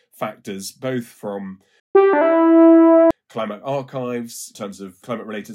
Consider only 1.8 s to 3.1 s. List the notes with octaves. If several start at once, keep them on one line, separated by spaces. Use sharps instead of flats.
G4
D4
E4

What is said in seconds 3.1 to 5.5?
climate archives, in terms of climate related